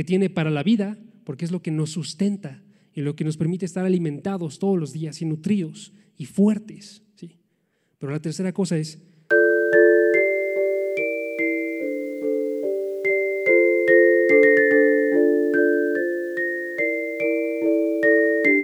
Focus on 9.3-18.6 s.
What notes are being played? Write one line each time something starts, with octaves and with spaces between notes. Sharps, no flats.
F4 A4 D5 G6
F4 A4 D5 A6
G4 D5 C7
G4 D5
E4 A#4 D5 D7
E4 A#4 D5 C7
D4 A4 C5
D4 A4 C5
G4 D5
G4 D5 C7
F4 A4 C5 C7
F4 A4 C5 A#6
D4 A4 C5 C7
A#6
A6
D4 A4 C5 A6
D4 F4 A4 D5
D4 F4 A4 D5 G6
F4 C5 A6
F4 C5 A#6
E4 A#4 D5 C7
E4 A#4 D5 D7
E4 A4 D5
E4 A4 D5 A#6
D4 G4 C7